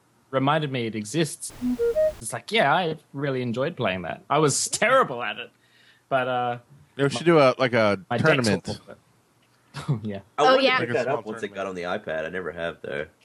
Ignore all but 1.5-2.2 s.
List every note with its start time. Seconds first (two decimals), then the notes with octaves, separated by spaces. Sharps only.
1.61 B3
1.79 A#4
1.95 D#5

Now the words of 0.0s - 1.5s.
reminded me it exists.